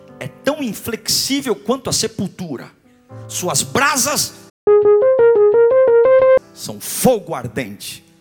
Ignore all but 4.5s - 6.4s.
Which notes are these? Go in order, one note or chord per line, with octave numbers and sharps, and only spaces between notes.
G#4
G#4
C5
A#4
G#4
A#4
C5
A#4
C5
C5